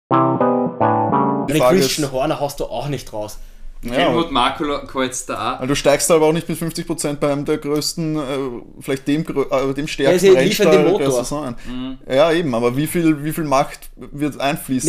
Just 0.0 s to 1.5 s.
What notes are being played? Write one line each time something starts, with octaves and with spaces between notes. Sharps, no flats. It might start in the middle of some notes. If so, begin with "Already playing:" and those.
C3 E3 E4 C#5
B3 G4 C5 D5 D#5 G#5
A2 D4 B4 C#5 G#5 A5
C#3 G3 A3 D4